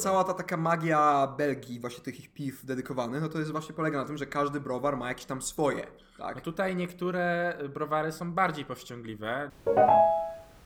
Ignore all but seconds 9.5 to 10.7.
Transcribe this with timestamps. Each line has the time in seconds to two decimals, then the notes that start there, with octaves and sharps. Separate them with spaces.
9.66 A#4 C#5
9.77 D#5 F#5
9.88 E5 G#5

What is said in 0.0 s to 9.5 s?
cała ta taka magia Belgii, właśnie tych ich piw dedykowanych, no to jest właśnie polega na tym, że każdy browar ma jakieś tam swoje, tak? No tutaj niektóre browary są bardziej powściągliwe.